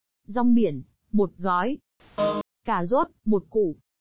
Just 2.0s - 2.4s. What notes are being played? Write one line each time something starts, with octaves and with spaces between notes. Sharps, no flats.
D#3 G#3 D#4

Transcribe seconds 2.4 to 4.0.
Cà rốt, một củ.